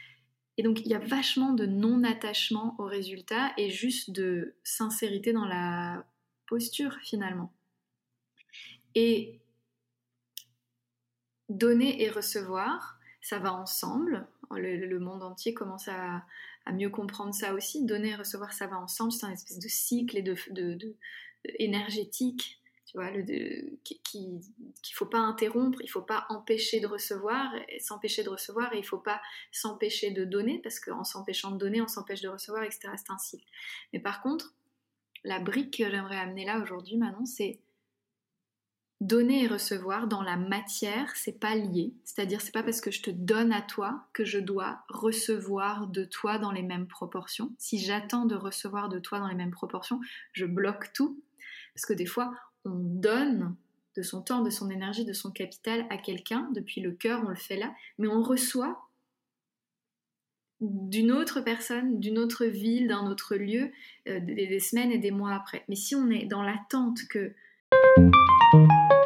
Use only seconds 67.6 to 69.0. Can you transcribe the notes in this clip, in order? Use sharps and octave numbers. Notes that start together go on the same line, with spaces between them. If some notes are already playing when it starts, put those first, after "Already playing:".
C5
C5
F2
D6
C6
A#5
D#3
G#5
C#5